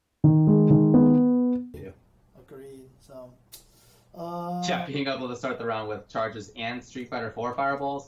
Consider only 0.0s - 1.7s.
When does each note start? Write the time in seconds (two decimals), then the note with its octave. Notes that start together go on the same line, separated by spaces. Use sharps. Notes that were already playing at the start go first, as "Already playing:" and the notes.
0.24 D#3
0.47 G#3
0.70 D#3
0.94 B3